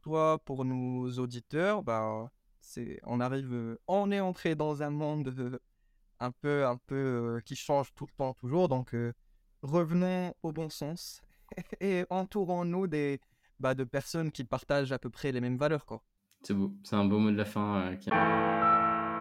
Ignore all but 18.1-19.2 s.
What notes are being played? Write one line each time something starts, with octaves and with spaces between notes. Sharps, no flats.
G2 E3 A3 G5
E6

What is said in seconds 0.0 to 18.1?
toi, pour nos auditeurs. Bah, c'est, on arrive, on est entré dans un monde un peu, un peu qui change tout le temps, toujours. Donc revenons au bon sens et entourons-nous des, bah, de personnes qui partagent à peu près les mêmes valeurs. Quoi. C'est beau, c'est un beau mot de la fin euh, qui